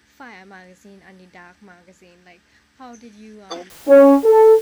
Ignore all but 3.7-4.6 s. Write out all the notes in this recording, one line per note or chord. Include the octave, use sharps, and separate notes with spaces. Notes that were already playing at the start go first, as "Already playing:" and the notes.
C#4
A4